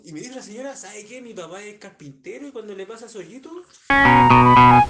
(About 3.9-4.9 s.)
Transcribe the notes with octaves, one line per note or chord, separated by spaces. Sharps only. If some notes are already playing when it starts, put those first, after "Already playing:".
Already playing: C#4
G#5
B2 A#5
B2
B5
B2
G#5